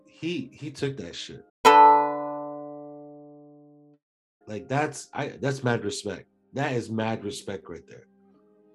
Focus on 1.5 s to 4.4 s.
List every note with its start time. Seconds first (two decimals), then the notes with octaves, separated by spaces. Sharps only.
1.65 D3 A4 B4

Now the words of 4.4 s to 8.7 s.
Like that's I that's mad respect. That is mad respect right there.